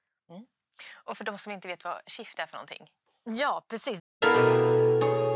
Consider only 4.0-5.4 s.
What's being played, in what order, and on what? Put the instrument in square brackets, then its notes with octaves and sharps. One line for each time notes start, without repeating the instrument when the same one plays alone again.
[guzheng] B3 E4 A4 A#4 E5 F5
B2 G4
G#4 C#5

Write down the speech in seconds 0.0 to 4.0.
Mm. Och för de som inte vet vad Shift är för någonting? Ja, precis.